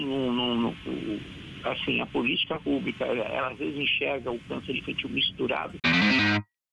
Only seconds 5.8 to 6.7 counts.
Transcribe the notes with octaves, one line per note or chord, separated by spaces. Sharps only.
E2
F2
G#2
C3
G#2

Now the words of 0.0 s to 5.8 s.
no, no, no, assim, a política pública, ela, ela, às vezes enxerga o câncer infantil misturado